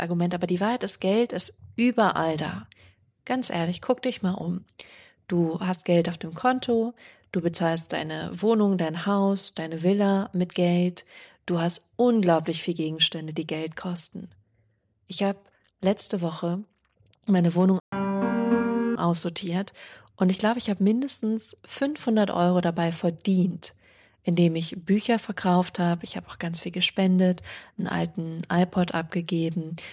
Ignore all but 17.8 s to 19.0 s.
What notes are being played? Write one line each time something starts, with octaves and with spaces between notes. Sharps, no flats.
G3
A#3
A#3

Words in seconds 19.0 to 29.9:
aussortiert und ich glaube, ich habe mindestens 500 Euro dabei verdient, indem ich Bücher verkauft habe. Ich habe auch ganz viel gespendet, einen alten iPod abgegeben,